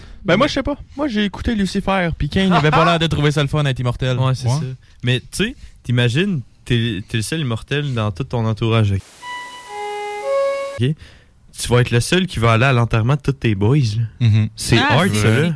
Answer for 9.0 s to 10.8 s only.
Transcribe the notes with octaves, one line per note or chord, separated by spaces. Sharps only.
B5
G#4
C#5